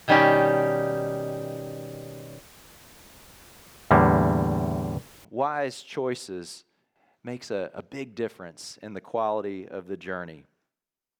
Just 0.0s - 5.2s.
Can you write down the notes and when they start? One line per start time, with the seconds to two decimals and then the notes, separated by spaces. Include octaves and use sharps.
0.08 B2 D#3 G3 C#4 D#4 G4
3.91 E2 A2 D3 G3 A#3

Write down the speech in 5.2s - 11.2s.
wise choices makes a, a big difference in the quality of the journey.